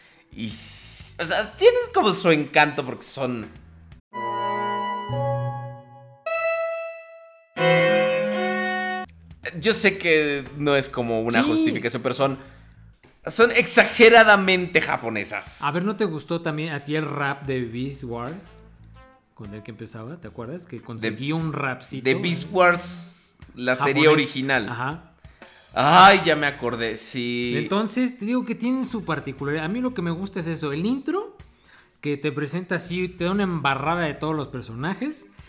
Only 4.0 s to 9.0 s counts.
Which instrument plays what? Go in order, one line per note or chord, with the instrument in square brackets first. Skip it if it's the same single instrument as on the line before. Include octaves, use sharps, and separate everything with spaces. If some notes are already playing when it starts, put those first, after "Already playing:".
[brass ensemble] A#2 G#3 [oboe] B5
[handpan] B2 C#5 [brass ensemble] G#5
[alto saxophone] E5
[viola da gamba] E3 F#4 C5
G#3
F#4